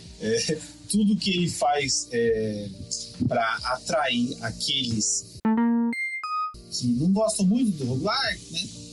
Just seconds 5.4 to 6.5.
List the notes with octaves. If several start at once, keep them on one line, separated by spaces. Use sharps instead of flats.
A3
A#3
C7
D#6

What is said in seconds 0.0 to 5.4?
é, tudo que ele faz é, para atrair aqueles